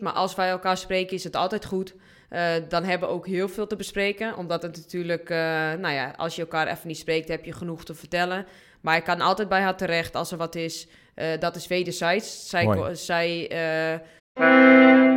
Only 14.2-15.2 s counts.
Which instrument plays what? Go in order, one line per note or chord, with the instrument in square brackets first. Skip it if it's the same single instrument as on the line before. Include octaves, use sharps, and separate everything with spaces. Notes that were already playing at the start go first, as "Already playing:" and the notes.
[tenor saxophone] E3 [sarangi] C4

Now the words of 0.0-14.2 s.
Maar als wij elkaar spreken, is het altijd goed. Eh, dan hebben we ook heel veel te bespreken. Omdat het natuurlijk, eh, nou ja, als je elkaar even niet spreekt, heb je genoeg te vertellen. Maar ik kan altijd bij haar terecht als er wat is. Eh, dat is wederzijds. Zij, zij eh,